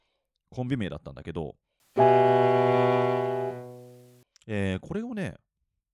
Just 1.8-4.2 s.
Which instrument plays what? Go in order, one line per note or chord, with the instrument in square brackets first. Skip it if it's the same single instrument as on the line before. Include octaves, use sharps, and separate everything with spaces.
[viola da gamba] B2 [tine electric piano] G4 E5 G#5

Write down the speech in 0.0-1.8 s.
コンビ名だったんだけど、